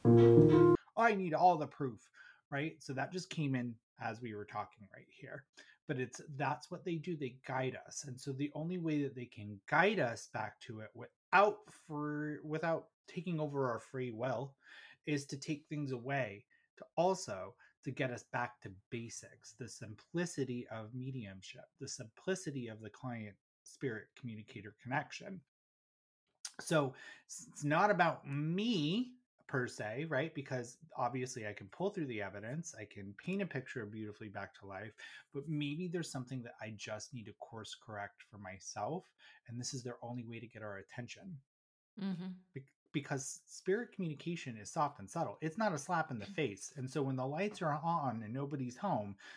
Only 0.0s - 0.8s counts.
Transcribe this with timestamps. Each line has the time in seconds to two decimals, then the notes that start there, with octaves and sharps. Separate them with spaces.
0.05 A#2
0.22 A#3
0.37 D#3
0.53 F4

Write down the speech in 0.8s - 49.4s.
oh, i need all the proof right? So that just came in as we were talking right here. But it's that's what they do. They guide us. And so the only way that they can guide us back to it without for without taking over our free will is to take things away to also to get us back to basics the simplicity of mediumship the simplicity of the client spirit communicator connection. So it's not about me per se right because obviously i can pull through the evidence i can paint a picture beautifully back to life but maybe there's something that i just need to course correct for myself and this is their only way to get our attention mm-hmm because spirit communication is soft and subtle. It's not a slap in the face. And so when the lights are on and nobody's home,